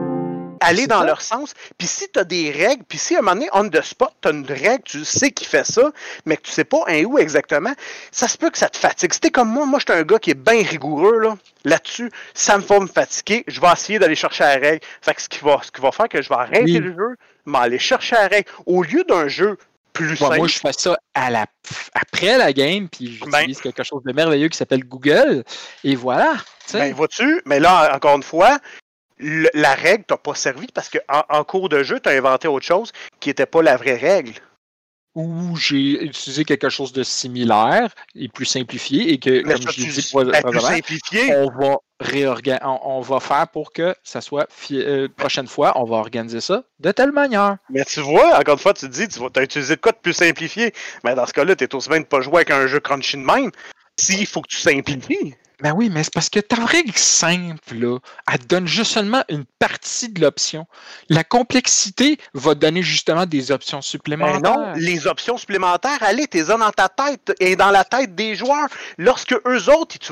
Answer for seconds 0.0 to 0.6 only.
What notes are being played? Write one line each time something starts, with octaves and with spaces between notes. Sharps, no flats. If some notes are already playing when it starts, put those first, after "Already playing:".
Already playing: D3 F3 C4 F4 A4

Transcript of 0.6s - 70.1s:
aller dans leur sens. Puis si tu as des règles, puis si à un moment donné, on the spot, tu as une règle, tu sais qui fait ça, mais que tu sais pas un où exactement, ça se peut que ça te fatigue. Si t'es comme moi, moi, je suis un gars qui est bien rigoureux là, là-dessus, ça me va me fatiguer, je vais essayer d'aller chercher la règle. Fait que ce qui va, ce qui va faire que je vais arrêter le jeu, mais aller chercher la règle. Au lieu d'un jeu moi, je fais ça à la, après la game, puis ben. j'utilise quelque chose de merveilleux qui s'appelle Google, et voilà. Ben, vois-tu, mais là, encore une fois, la règle t'a pas servi parce qu'en en cours de jeu, tu as inventé autre chose qui n'était pas la vraie règle où j'ai utilisé quelque chose de similaire et plus simplifié et que, comme je dis on va réorganiser, on, va faire pour que ça soit euh, prochaine fois, on va organiser ça de telle manière. Mais tu vois, encore une fois, tu te dis, tu as utilisé de quoi de plus simplifié? Mais dans ce cas-là, tu es aussi bien de pas jouer avec un jeu crunchy de même. S'il faut que tu simplifies. Ben oui, mais c'est parce que ta règle simple, là, elle donne juste seulement une partie de l'option. La complexité va donner justement des options supplémentaires. Ben non, les options supplémentaires, allez, t'es dans ta tête et dans la tête des joueurs. Lorsque eux autres, tu